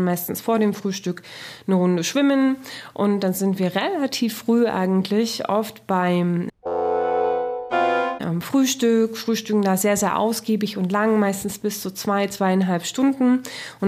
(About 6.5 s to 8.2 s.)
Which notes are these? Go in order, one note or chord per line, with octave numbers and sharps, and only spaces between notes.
F2 A4 B4 F#5
B2 B3 C4 F4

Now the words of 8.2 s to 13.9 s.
ähm, Frühstück, frühstücken da sehr, sehr ausgiebig und lang, meistens bis zu zwei, zweieinhalb Stunden. Und